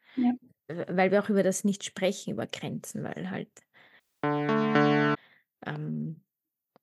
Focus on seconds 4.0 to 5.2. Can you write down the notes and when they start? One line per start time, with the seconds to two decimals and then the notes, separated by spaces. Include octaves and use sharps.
4.23 D3
4.49 A3
4.75 D3